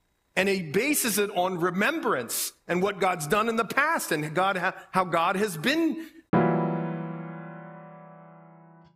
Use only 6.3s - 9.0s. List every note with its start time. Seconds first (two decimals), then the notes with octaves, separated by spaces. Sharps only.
6.33 E3 F#3 G3 A#3 E4 F4